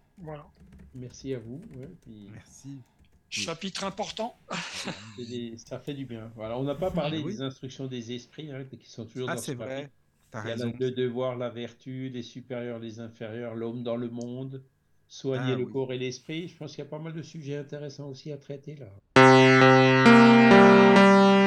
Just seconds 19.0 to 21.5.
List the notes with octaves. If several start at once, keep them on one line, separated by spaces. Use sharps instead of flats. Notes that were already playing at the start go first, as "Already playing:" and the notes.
C3
C3
A#3
G3
G3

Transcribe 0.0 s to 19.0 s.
Voilà. Merci à vous. ouais, puis Merci. Chapitre important. des- ça fait du bien. Voilà, on n'a pas parlé Oui. des instructions des esprits, hein, qui sont toujours Ah, dans ce vrai. T'as Il y a raison. le devoir, la vertu, les supérieurs, les inférieurs, l'homme dans le monde, soigner Ah, le oui. corps et l'esprit. Je pense qu'il y a pas mal de sujets intéressants aussi à traiter là.